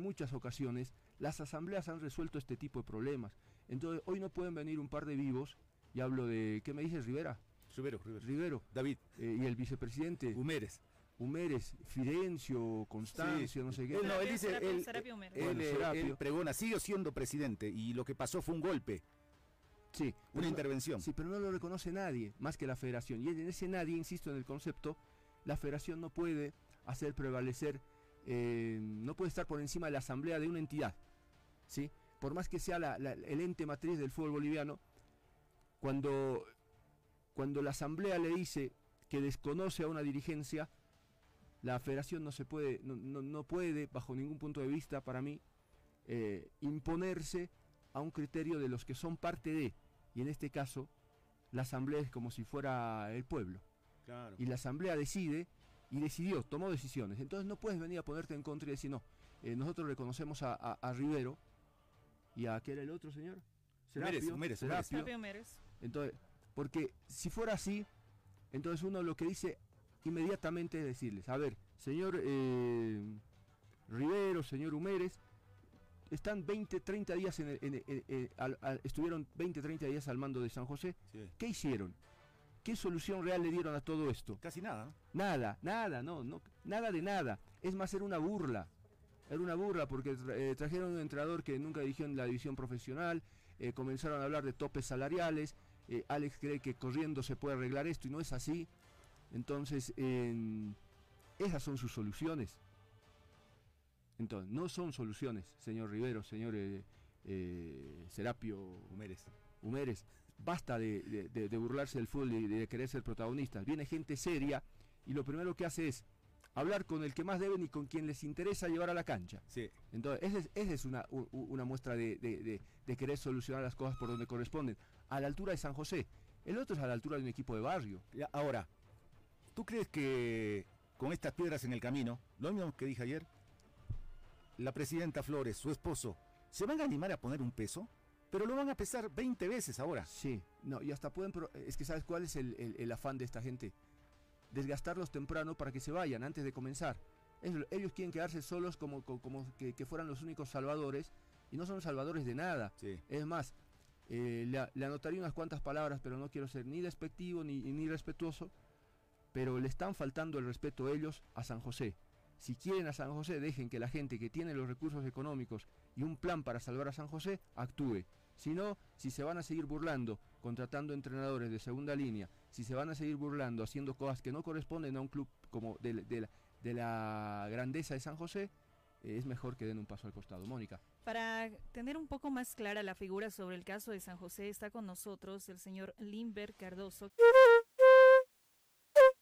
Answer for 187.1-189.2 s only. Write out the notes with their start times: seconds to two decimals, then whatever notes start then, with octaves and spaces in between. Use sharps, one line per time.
187.20 A#4
187.33 C5
187.46 A#4
187.80 C5
188.96 D5
189.00 C5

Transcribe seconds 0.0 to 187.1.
muchas ocasiones, las asambleas han resuelto este tipo de problemas? Entonces, hoy no pueden venir un par de vivos, y hablo de, ¿qué me dices, Rivera? Rivero, Rivero. David. Eh, y el vicepresidente. Humérez. Humérez, Fidencio, Constancio, no sé qué. Él, no, él dice, él, pregona, sigue siendo presidente y lo que pasó fue un golpe. Sí, una intervención. Sí, pero no lo reconoce nadie, más que la federación. Y en ese nadie, insisto en el concepto, la federación no puede hacer prevalecer, eh, no puede estar por encima de la asamblea de una entidad. ¿sí? Por más que sea el ente matriz del fútbol boliviano, cuando, cuando la asamblea le dice que desconoce a una dirigencia, la federación no se puede, no, puede, bajo ningún punto de vista, para mí, eh, imponerse a un criterio de los que son parte de y en este caso la asamblea es como si fuera el pueblo. Y la asamblea decide y decidió, tomó decisiones. Entonces no puedes venir a ponerte en contra y decir, no, eh, nosotros reconocemos a, Rivero y a, ¿qué era el otro señor? Serapio, Entonces, porque si fuera así, entonces uno lo que dice inmediatamente es decirles, a ver, señor eh, Rivero, señor Humérez, están 20, 30 días en, estuvieron 20, 30 días al mando de San José. ¿Qué hicieron? ¿Qué solución real le dieron a todo esto? Casi nada. Nada, nada, no, no, nada de nada. Es más, era una burla. Era una burla porque eh, trajeron un entrenador que nunca dirigió en la división profesional, eh, comenzaron a hablar de topes salariales, eh, Alex cree que corriendo se puede arreglar esto y no es así. Entonces, esas son sus soluciones. Entonces, no son soluciones, señor Rivero, señor eh, Serapio Humérez. Basta de, burlarse del fútbol y de, querer ser protagonistas. Viene gente seria y lo primero que hace es hablar con el que más deben y con quien les interesa llevar a la cancha. Sí. Entonces, esa es, una, muestra de, querer solucionar las cosas por donde corresponden. A la altura de San José. El otro es a la altura de un equipo de barrio. Ahora, ¿tú crees que con estas piedras en el camino, lo mismo que dije ayer, la presidenta Flores, su esposo, ¿se van a animar a poner un peso? Pero lo van a pesar 20 veces ahora. Sí, no, y hasta pueden... Es que ¿sabes cuál es el, afán de esta gente? Desgastarlos temprano para que se vayan antes de comenzar. ellos quieren quedarse solos como, como, que, fueran los únicos salvadores y no son salvadores de nada. Es más, eh, le, anotaría unas cuantas palabras, pero no quiero ser ni despectivo ni, ni respetuoso, pero le están faltando el respeto ellos a San José. Si quieren a San José, dejen que la gente que tiene los recursos económicos y un plan para salvar a San José actúe. Si no, si se van a seguir burlando, contratando entrenadores de segunda línea, si se van a seguir burlando, haciendo cosas que no corresponden a un club como de, de la grandeza de San José, es mejor que den un paso al costado. Mónica. Para tener un poco más clara la figura sobre el caso de San José, está con nosotros el señor Limber Cardoso,